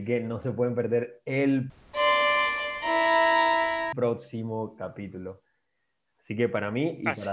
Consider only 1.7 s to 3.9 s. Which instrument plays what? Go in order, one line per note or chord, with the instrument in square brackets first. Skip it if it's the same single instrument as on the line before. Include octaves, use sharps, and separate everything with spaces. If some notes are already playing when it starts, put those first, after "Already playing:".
[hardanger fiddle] D5 C6
E4 A#5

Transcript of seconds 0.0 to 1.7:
que no se pueden perder el